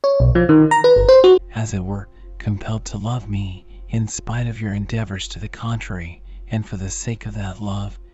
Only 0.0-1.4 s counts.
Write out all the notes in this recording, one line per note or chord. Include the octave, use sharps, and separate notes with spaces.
C#5
B1
F3
D#3
A#5
B4
G1
C5
F#4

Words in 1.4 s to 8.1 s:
as it were, compelled to love me, in spite of your endeavors to the contrary, and for the sake of that love,